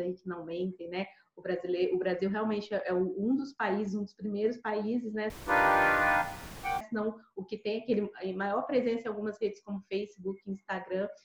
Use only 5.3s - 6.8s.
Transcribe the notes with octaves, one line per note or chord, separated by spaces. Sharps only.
D#3 D4 D#4 F4 G4 B4
D#3 F#5 G5 D6